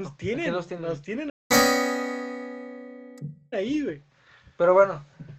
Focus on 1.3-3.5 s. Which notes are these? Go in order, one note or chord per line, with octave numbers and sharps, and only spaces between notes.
B3 C#4 D5 D#5 G5 G#5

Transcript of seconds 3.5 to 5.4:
ahí, güey. Pero bueno,